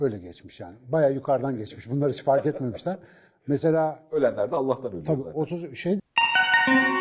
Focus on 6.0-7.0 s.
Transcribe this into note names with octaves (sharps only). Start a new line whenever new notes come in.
A#5
F#5
A#5
C4
F#4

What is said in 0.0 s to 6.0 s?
Öyle geçmiş yani. Bayağı yukarıdan geçmiş. Bunlar hiç fark etmemişler. Mesela ölenler de Allah'tan ölüyor Tabii zaten. 30 şey